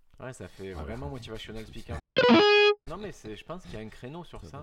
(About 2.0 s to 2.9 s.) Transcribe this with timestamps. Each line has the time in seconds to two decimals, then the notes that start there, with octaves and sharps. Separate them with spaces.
2.18 C5
2.23 B4
2.29 A#3
2.34 E4
2.39 G#4